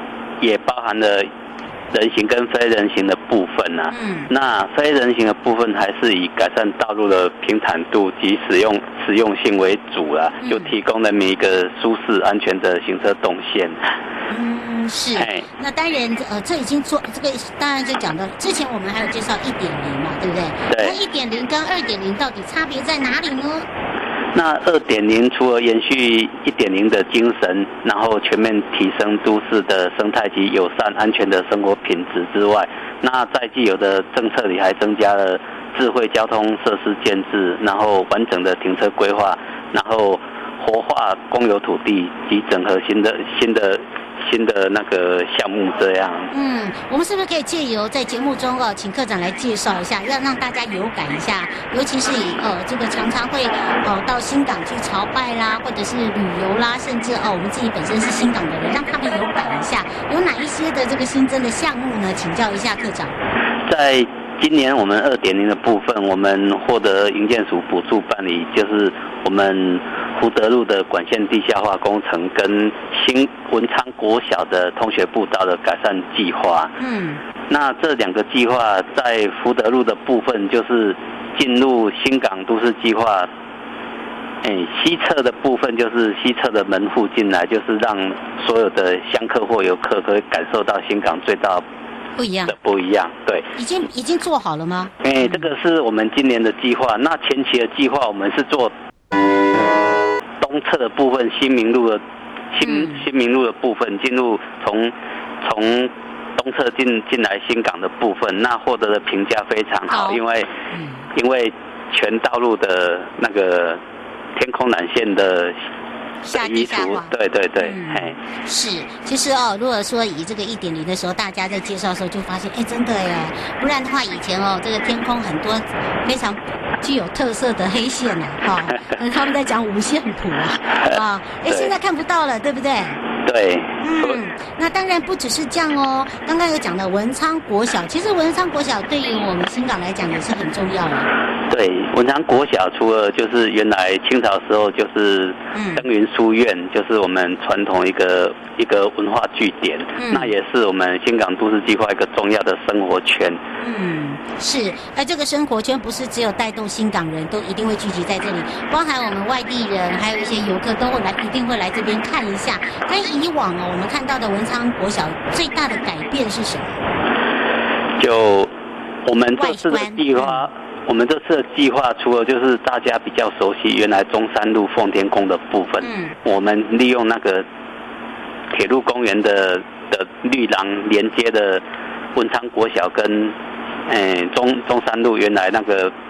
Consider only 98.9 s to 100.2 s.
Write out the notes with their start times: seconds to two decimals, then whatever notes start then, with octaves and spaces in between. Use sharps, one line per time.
99.12 G2 B4
99.54 A2
99.59 G#2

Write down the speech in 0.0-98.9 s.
也包含了。人行跟非人行的部分呢、啊？嗯，那非人行的部分还是以改善道路的平坦度及使用实用性为主啦、啊，嗯、就提供人民一个舒适安全的行车动线。嗯，是。嘿那当然，呃，这已经做这个，当然就讲到之前我们还有介绍一点零嘛，对不对？对。那一点零跟二点零到底差别在哪里呢？那二点零除了延续一点零的精神，然后全面提升都市的生态及友善安全的生活品质之外，那在既有的政策里还增加了智慧交通设施建置，然后完整的停车规划，然后活化公有土地及整合新的新的。新的那个项目这样，嗯，我们是不是可以借由在节目中哦，请科长来介绍一下，要让大家有感一下，尤其是以呃这个常常会呃到新港去朝拜啦，或者是旅游啦，甚至哦我们自己本身是新港的人，让他们有感一下，有哪一些的这个新增的项目呢？请教一下科长。在今年我们二点零的部分，我们获得营建署补助办理，就是我们。福德路的管线地下化工程跟新文昌国小的通学步道的改善计划，嗯，那这两个计划在福德路的部分就是进入新港都市计划，哎，西侧的部分就是西侧的门户进来，就是让所有的香客或游客可以感受到新港最大不一样的不一样，对，已经已经做好了吗？哎，这个是我们今年的计划，那前期的计划我们是做。